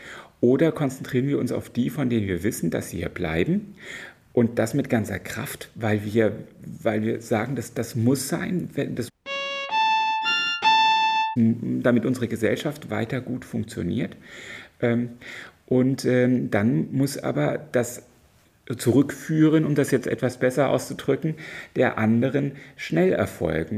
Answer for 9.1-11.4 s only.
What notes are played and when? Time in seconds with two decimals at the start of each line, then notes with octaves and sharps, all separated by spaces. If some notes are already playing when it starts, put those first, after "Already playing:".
9.27 C#5
9.71 A5
10.23 F6 A6
10.62 A5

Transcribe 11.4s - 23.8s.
damit unsere Gesellschaft weiter gut funktioniert. Ähm, und ähm, dann muss aber das Zurückführen, um das jetzt etwas besser auszudrücken, der anderen schnell erfolgen.